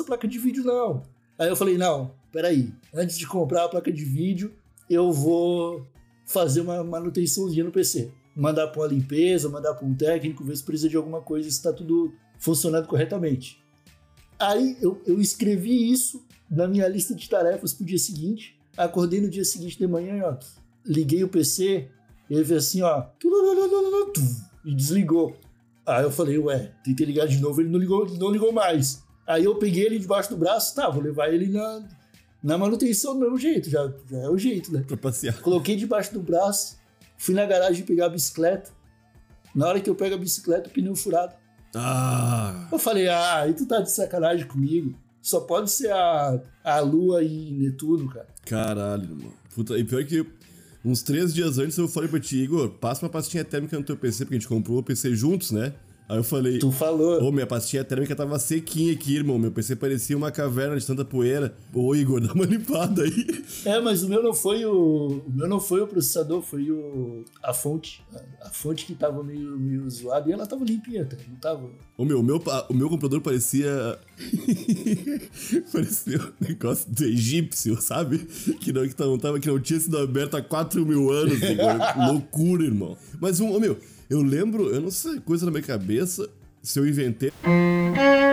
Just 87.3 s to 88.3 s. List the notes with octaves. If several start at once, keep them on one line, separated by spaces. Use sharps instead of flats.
F3
C#4